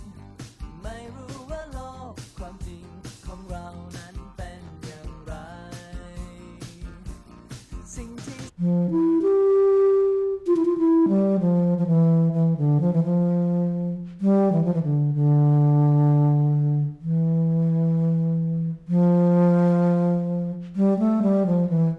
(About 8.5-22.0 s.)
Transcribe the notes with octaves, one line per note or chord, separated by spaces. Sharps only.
F3
E4
G4
F4
E4
F4
E4
G3
F3
F3
E3
E3
D3
F3
E3
F3
G3
E3
F3
E3
D3
D3
E3
F3
G3
A3
G3
F3
E3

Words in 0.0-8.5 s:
ไม่รู้